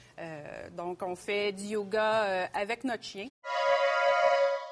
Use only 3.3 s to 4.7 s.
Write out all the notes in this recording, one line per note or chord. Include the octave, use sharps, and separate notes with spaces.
C#5 D#5 F5 B5